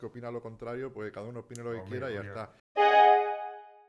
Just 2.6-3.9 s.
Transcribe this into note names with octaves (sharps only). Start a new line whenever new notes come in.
G#4 D#5 F#5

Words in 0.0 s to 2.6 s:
que opina lo contrario, pues cada uno opine lo que quiera y ya está.